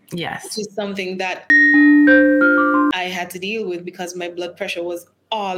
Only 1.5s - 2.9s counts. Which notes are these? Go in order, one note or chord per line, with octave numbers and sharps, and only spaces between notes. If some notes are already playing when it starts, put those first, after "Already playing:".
Already playing: D4 A#6
D4
C5 G6
F4 F6
D6
D4 C6